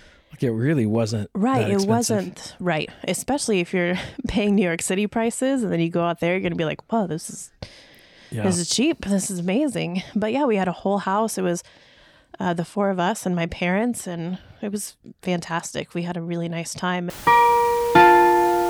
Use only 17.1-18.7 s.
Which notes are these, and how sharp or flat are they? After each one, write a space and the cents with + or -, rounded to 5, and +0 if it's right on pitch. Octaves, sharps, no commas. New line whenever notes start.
A#4 +30 D6 +0
F4 +0 A5 +0